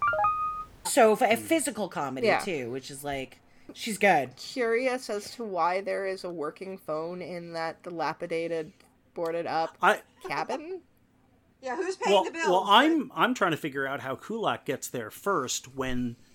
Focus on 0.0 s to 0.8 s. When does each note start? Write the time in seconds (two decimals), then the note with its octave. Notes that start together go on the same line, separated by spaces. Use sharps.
0.02 D6
0.08 F6
0.13 D#5
0.19 G#5
0.24 D#6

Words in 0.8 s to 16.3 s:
so f- physical comedy Yeah. too, which is like she's good. Curious as to why there is a working phone in that dilapidated, boarded up I cabin. Yeah, who's paying well, the bills? well, I'm I'm trying to figure out how Kulak gets there first when